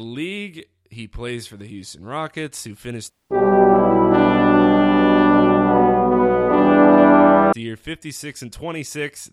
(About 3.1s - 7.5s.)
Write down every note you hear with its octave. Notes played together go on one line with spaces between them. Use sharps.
B1 B2 G3 G4
E4
D4
B3
B3
E2 E3 G3 B3 D4
D4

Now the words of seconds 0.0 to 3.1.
league. He plays for the Houston Rockets, who finished